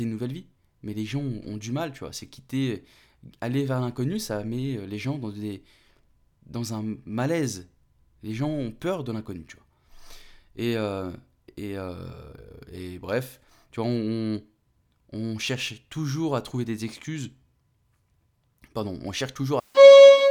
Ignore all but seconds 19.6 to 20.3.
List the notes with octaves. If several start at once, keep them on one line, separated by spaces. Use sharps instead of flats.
C#5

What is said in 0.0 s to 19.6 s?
une nouvelle vie. Mais les gens ont, du mal, tu vois. C'est quitter, aller vers l'inconnu, ça met les gens dans, des, dans un malaise. Les gens ont peur de l'inconnu, tu vois. Et, euh, et, euh, et bref, tu vois, on, on cherche toujours à trouver des excuses. Pardon, on cherche toujours